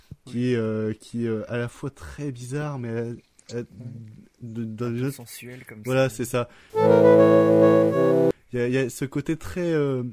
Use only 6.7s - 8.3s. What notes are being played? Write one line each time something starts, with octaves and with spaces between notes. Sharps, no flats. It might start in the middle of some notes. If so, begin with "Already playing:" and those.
A2 E3 A4
A#4
B4
C#5
C#5
C3 E3 C#5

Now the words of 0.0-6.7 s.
qui est euh, qui est à la fois très bizarre mais de, sensuel comme voilà c'est ça.